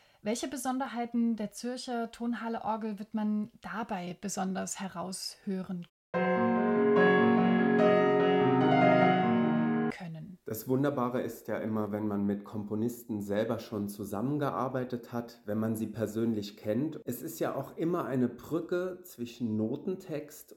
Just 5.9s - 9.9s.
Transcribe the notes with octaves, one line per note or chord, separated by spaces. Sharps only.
F#3 C5
A#2
G#3
C#3
F#3 C#5
A#2
F#3
C#3
F#3 D#5
C#3
F#3
C3
D#3 F#5
F5
F#3 D#5
F5
F#3 F#5
A#2
D#3
G#3